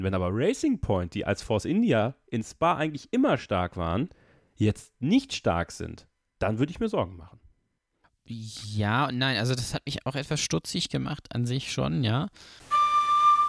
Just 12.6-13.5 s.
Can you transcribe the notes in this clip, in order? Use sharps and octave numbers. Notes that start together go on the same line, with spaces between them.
D6